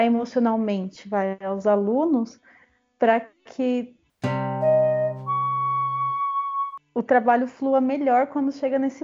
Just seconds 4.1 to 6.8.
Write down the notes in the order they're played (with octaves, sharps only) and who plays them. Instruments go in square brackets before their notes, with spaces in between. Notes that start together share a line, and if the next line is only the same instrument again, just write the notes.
[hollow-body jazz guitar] C3 G3
[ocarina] D#5
C#6